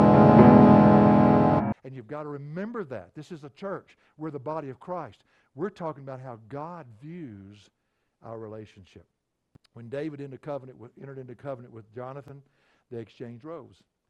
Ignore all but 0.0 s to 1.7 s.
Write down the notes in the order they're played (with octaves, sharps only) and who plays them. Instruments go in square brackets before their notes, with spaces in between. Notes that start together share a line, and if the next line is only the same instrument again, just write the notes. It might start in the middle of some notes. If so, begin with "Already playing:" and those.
Already playing: [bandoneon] E2 D3 G#3 [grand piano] G#2 B2
[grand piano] A2 C#3
A2
G#2 B2